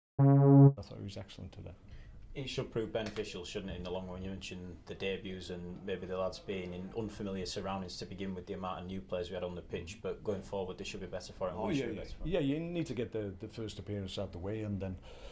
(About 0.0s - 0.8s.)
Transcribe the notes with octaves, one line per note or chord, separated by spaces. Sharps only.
C#3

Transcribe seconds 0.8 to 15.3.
I thought he was excellent today it should prove beneficial, shouldn't it, in the long run? You mentioned the debuts and maybe the lads being in unfamiliar surroundings to begin with the amount of new players we had on the pitch, but going forward, they should be better for it. Oh, yeah, yeah. yeah, you need to get the, the first appearance out of the way, and then